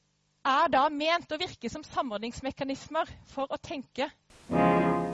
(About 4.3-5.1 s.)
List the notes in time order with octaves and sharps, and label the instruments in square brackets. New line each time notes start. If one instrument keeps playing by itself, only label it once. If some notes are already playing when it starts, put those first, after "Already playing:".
[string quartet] E2 C#3 F3 G#3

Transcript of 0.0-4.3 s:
er da ment å virke som samordningsmekanismer for å tenke,